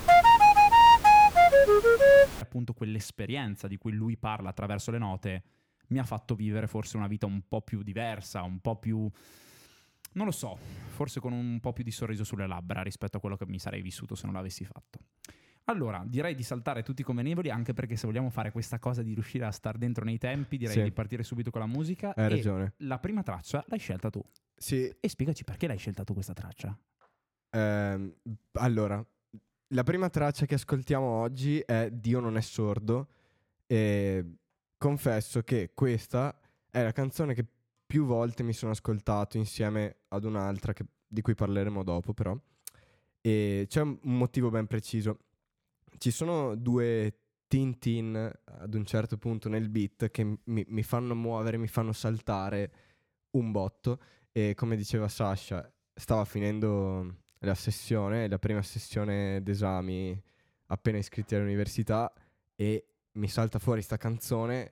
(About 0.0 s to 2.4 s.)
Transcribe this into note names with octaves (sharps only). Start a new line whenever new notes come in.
F5
A#5
G#5
G#5
A#5
G#5
F5
C#5
G#4
A#4
C#5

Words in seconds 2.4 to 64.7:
appunto quell'esperienza di cui lui parla attraverso le note mi ha fatto vivere forse una vita un po' più diversa, un po' più... non lo so, forse con un po' più di sorriso sulle labbra rispetto a quello che mi sarei vissuto se non l'avessi fatto. Allora, direi di saltare tutti i convenevoli anche perché se vogliamo fare questa cosa di riuscire a star dentro nei tempi, direi Sì. di partire subito con la musica. Hai ragione. La prima traccia l'hai scelta tu. Sì, E spiegaci perché l'hai scelta tu questa traccia. Ehm, allora, la prima traccia che ascoltiamo oggi è Dio non è sordo e confesso che questa è la canzone che più volte mi sono ascoltato insieme ad un'altra che- di cui parleremo dopo però e c'è un motivo ben preciso. Ci sono due Tintin ad un certo punto nel beat che mi, mi fanno muovere, mi fanno saltare un botto. E come diceva Sasha stava finendo la sessione, la prima sessione d'esami appena iscritti all'università e mi salta fuori sta canzone